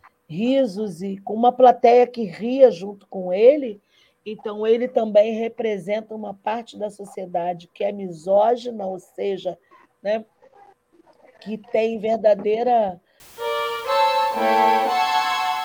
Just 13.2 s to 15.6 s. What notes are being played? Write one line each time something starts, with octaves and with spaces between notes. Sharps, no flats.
A#4 D5
C5 C#5 A5 C6 E6
A3 A#3 E4 C#5 G5 A5
F#5 A5 C6 C#6 E6 G#6